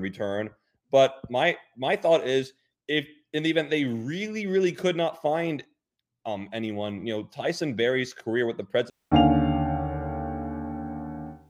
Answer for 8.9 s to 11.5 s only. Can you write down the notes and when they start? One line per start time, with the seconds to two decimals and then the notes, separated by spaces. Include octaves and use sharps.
9.11 D#2 D3 C#4 F5 G#5 F7